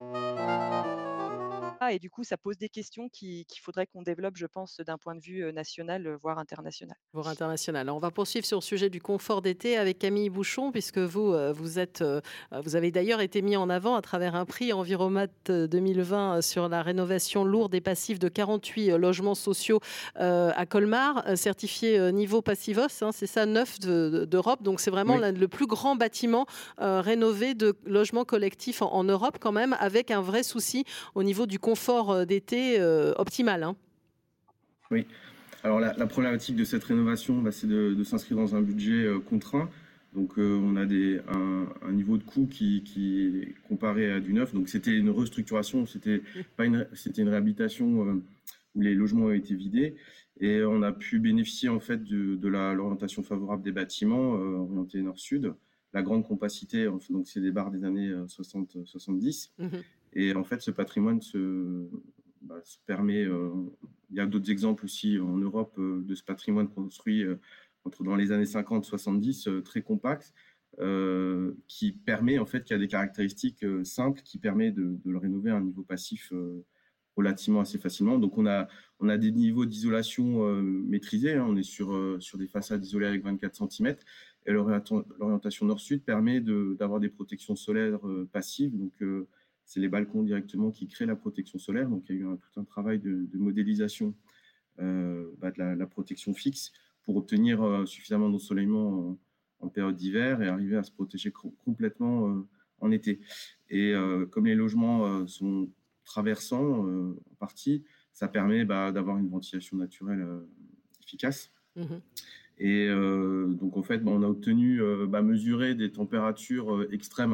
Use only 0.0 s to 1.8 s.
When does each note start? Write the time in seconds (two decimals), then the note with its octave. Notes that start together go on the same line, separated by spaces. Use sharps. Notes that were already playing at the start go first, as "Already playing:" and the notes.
Already playing: B2
0.14 D#5
0.36 A#2 F3 E5
0.47 F5
0.60 E5
0.71 D#5
0.83 A2 E3 D5
0.97 D5
1.05 C#5
1.18 G4
1.27 B2 G#4
1.39 F#4
1.50 G4
1.61 F4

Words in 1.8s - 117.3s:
Et du coup, ça pose des questions qu'il faudrait qu'on développe, je pense, d'un point de vue national, voire international. Voire international. on va poursuivre sur le sujet du confort d'été avec Camille Bouchon, puisque vous, vous êtes, vous avez d'ailleurs été mis en avant à travers un prix Enviromat 2020 sur la rénovation lourde et passive de 48 logements sociaux à Colmar, certifié niveau Passivos, hein, c'est ça, neuf d'Europe. Donc c'est vraiment le plus grand bâtiment rénové de logements collectifs en, Europe quand même, avec un vrai souci au niveau du confort d'été optimal. Hein. Oui. Alors la, problématique de cette rénovation, bah, c'est de, s'inscrire dans un budget contraint. Donc euh, on a des, un, niveau de coût qui, est comparé à du neuf. Donc c'était une restructuration, c'était pas une, c'était une réhabilitation euh, où les logements ont été vidés et on a pu bénéficier en fait de, l'orientation favorable des bâtiments euh, orientés nord-sud, la grande compacité. Donc c'est des barres des années 60-70 mmh et en fait ce patrimoine se, bah, se permet. il y a d'autres exemples aussi en Europe de ce patrimoine construit entre dans les années 50-70, euh, très compact, euh, qui permet en fait, qui a des caractéristiques euh, simples, qui permet de, le rénover à un niveau passif relativement assez facilement. Donc on a, on a des niveaux d'isolation maîtrisés, hein. on est sur, sur des façades isolées avec 24 cm, et l'orientation nord-sud permet d'avoir des protections solaires passives, donc c'est les balcons directement qui créent la protection solaire, donc il y a eu tout un travail de, modélisation bah, de la, protection fixe pour obtenir euh, suffisamment d'ensoleillement en, période d'hiver et arriver à se protéger complètement euh, en été. Et euh, comme les logements sont traversants en partie, ça permet bah, d'avoir une ventilation naturelle efficace. Mmh et donc, en fait, bah, on a obtenu bah, mesurer des températures extrêmes.